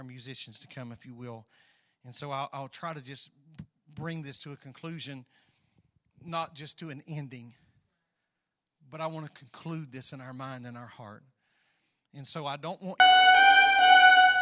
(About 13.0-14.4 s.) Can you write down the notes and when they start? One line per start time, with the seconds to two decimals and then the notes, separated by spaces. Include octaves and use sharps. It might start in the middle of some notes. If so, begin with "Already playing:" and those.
Already playing: F#5
13.37 G5
13.80 F#5